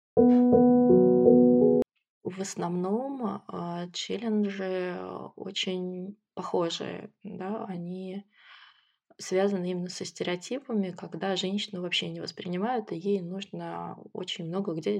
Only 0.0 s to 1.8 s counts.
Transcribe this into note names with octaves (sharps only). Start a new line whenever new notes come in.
B3
B3
F#3
B3
G#4